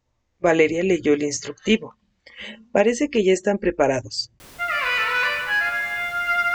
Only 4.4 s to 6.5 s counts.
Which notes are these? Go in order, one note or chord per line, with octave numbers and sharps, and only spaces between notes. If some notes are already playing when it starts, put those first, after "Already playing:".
F5
D5
B4
A4
B4
D5
G#5
F5